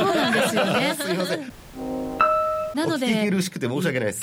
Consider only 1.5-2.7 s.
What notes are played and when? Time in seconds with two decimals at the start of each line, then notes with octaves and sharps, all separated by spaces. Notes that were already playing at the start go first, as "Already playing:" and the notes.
1.74 D#3 F#3 C4
2.21 D#5 E6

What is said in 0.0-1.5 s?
そうなんですよね。すいません。